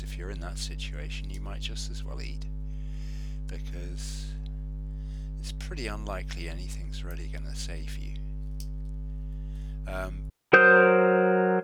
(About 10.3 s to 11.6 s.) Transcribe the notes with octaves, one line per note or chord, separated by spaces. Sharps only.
F#3 A#4 C5 D#6 G6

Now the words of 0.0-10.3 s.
if you're in that situation, you might just as well eat because it's pretty unlikely anything's really going to save you. Um,